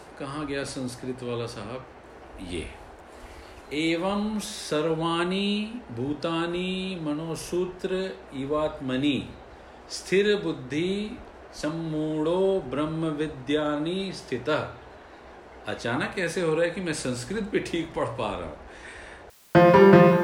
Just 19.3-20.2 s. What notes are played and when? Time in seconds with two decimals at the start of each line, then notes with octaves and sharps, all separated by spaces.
19.55 F3
19.74 G3
19.93 F3